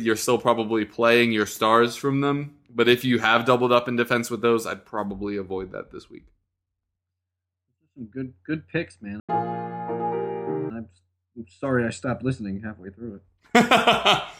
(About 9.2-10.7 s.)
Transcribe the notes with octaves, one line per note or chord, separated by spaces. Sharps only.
A#2 F3 F4 G#4
A#2 F3 A#4
G#4
G4 A#4
C3 D#3